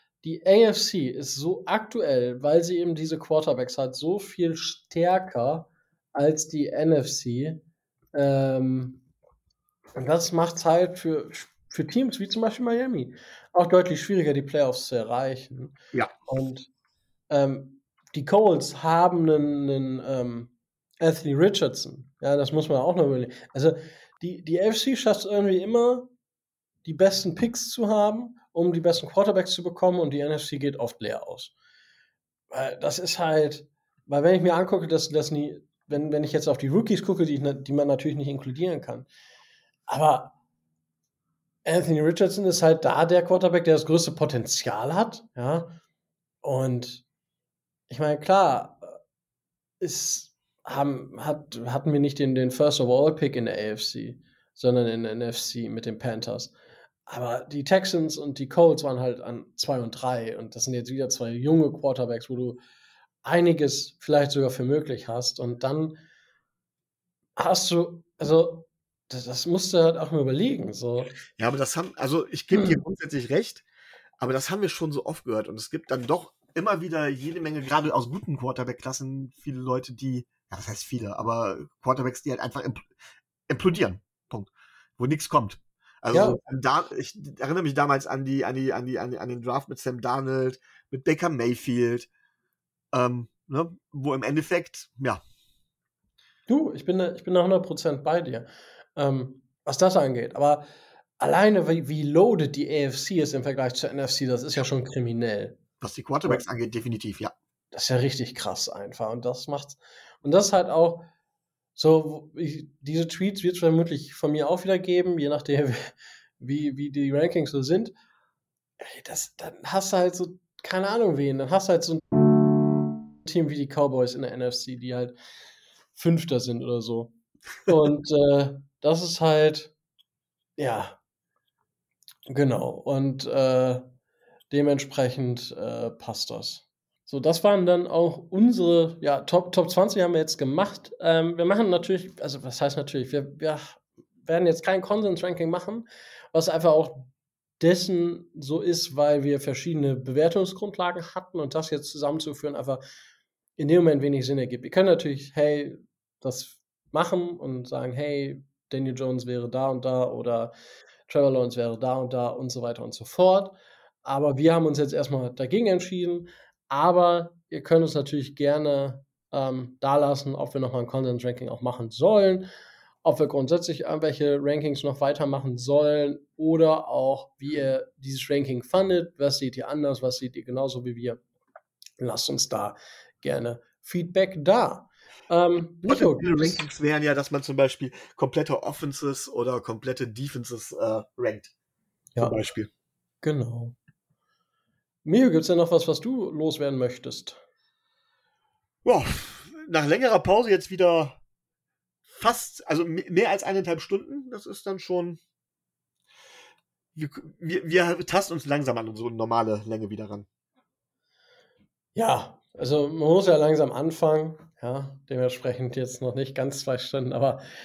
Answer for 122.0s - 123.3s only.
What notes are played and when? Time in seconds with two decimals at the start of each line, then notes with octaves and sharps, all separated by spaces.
122.12 D3 F#3 A3